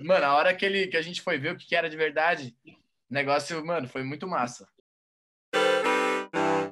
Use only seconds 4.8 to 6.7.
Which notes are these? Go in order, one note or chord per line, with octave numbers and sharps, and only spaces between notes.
D#3 G3 A4 B4 C5
G3 C4 D#4 G4 A4 B4
G2 E3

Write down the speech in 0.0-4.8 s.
Mano, a hora que, ele, que a gente foi ver o que era de verdade, o negócio, mano, foi muito massa.